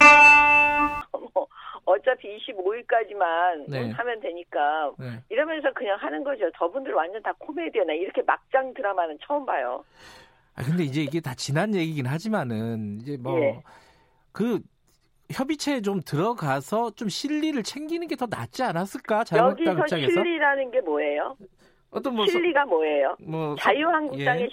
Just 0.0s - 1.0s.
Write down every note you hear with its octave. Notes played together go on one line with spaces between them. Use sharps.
D4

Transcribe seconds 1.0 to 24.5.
뭐, 어차피 25일까지만 네. 하면 되니까 네. 이러면서 그냥 하는 거죠. 저분들 완전 다 코미디어나 이렇게 막장 드라마는 처음 봐요. 아, 근데 이제 이게 다 지난 얘기긴 하지만은 이제 뭐 예. 그 협의체에 좀 들어가서 좀 실리를 챙기는 게 더 낫지 않았을까? 여기서 자유한국당 입장에서 실리라는 게 뭐예요? 어떤 뭐, 서- 실리가 뭐예요? 뭐 자유한국당의 예.